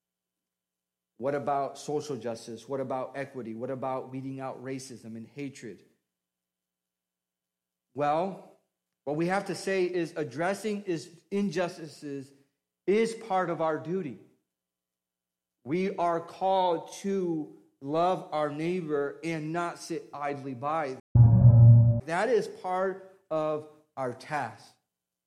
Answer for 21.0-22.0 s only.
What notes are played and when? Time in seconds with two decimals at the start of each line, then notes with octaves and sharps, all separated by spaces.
21.15 A#2
21.23 A#3
21.32 F#3
21.40 B2
21.49 A#2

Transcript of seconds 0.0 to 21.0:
What about social justice? What about equity? What about weeding out racism and hatred? Well, what we have to say is addressing is injustices is part of our duty. We are called to love our neighbor and not sit idly by.